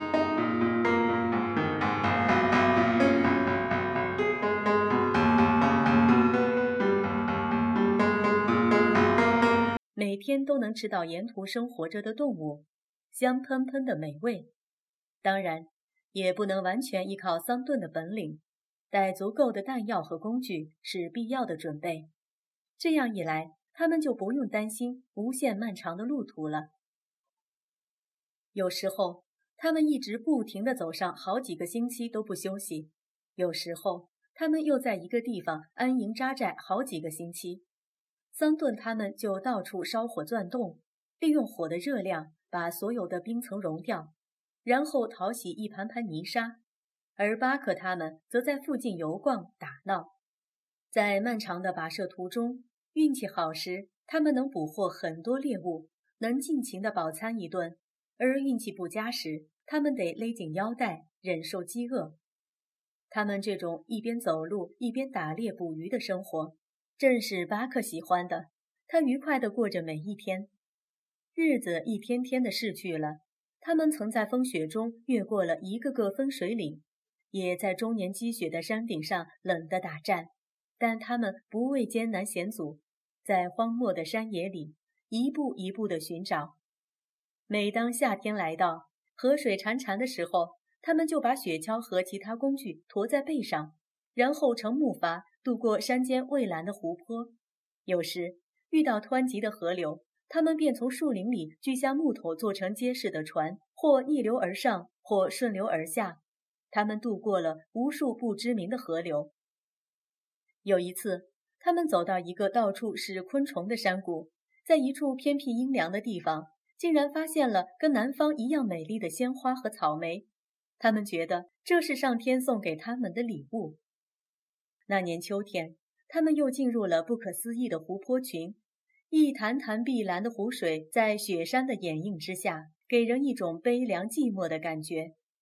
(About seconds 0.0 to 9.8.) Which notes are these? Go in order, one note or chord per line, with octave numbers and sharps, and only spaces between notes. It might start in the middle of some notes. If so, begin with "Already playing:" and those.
Already playing: G#3 D#4
D#4
A#2
A#2
A#3
A#2
G#2
D#3
G#2
A#1
B1
B1
A#2
C#4
B1
B1
B1
B1
G#4
G#3
G#3
B2
D#2
D#2
C#3
D#2
B2
B3
B3
G3
D#2
D#2
D#2
G3
G#3
G#3
A#2
G#3
B1
A#3
A#3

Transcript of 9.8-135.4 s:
每天都能吃到沿途生活着的动物，香喷喷的美味。当然，也不能完全依靠桑顿的本领。带足够的弹药和工具是必要的准备，这样一来，他们就不用担心无限漫长的路途了。有时候，他们一直不停地走上好几个星期都不休息；有时候，他们又在一个地方安营扎寨好几个星期。桑顿他们就到处烧火钻洞，利用火的热量把所有的冰层融掉，然后淘洗一盘盘泥沙。而巴克他们则在附近游逛打闹，在漫长的跋涉途中，运气好时，他们能捕获很多猎物，能尽情的饱餐一顿；而运气不佳时，他们得勒紧腰带，忍受饥饿。他们这种一边走路一边打猎捕鱼的生活，正是巴克喜欢的。他愉快地过着每一天，日子一天天的逝去了。他们曾在风雪中越过了一个个分水岭。也在终年积雪的山顶上冷得打颤，但他们不畏艰难险阻，在荒漠的山野里一步一步地寻找。每当夏天来到，河水潺潺的时候，他们就把雪橇和其他工具驮在背上，然后乘木筏渡过山间蔚蓝的湖泊。有时遇到湍急的河流，他们便从树林里锯下木头做成结实的船，或逆流而上，或顺流而下。他们渡过了无数不知名的河流。有一次，他们走到一个到处是昆虫的山谷，在一处偏僻阴凉的地方，竟然发现了跟南方一样美丽的鲜花和草莓。他们觉得这是上天送给他们的礼物。那年秋天，他们又进入了不可思议的湖泊群，一潭潭碧蓝的湖水在雪山的掩映之下，给人一种悲凉寂寞的感觉。